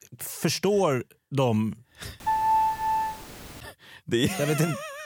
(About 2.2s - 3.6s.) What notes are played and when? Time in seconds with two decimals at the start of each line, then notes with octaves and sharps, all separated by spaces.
2.26 A5